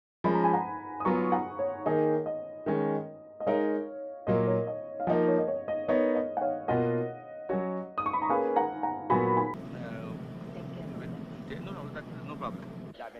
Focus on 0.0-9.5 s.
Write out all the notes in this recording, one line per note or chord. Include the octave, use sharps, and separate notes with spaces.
F3 G#3 C#4 B5
A#5
G#5
F#5 A#5
D#6
F#3 B3 F4 A#5 C#6
F#5 A#5
C#5
D#3 A#3 D#4 G#4
D#5
D#3 G#3 C#4
D#5
G#3 D#4 A#4 C#5 F5
A#2 F#3 A#3 D#5
C#5
D#5
F5
F3 A#3 D#4 D#5 F#5
C#5
D#5
C#5
D#5
B3 D#4 A#4 C#5 D#5
D#5
F#5
C#5 F5
B2 A#3 F4 D#5 F#5
F#3 C#4 F#4 C#5
D#6
C#6
B5
A#5
A#3 C#4 G#4 B4 F5 G#5
F#5 A#5
F#5 A#5
A#2 F#3 B3 F#4 G#5 B5
G#5 B5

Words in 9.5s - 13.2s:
Uh, with, no, no, that, no problem.